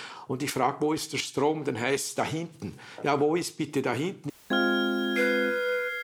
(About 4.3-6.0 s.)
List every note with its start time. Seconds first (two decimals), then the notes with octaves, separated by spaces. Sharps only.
4.50 G#3 C4 F4 F6 G#6
5.16 B4 C7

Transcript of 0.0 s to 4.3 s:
und ich frage, wo ist der Strom? Dann heißt es da hinten. Ja, wo ist bitte da hinten?